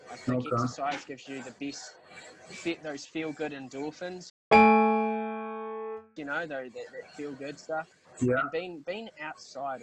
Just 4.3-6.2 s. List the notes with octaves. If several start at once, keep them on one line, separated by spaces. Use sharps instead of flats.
A3 G#5 D7